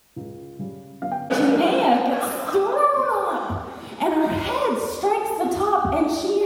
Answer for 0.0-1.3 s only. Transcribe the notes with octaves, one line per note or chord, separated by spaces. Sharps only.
C#2
C#3 G3 C#4
G1 F5
G5